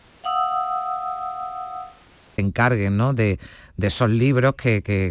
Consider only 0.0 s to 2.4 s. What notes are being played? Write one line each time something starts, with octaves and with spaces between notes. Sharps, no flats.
F5 F#5 D#6 E6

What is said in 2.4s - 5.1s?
encarguen, ¿no? De, de esos libros que, que,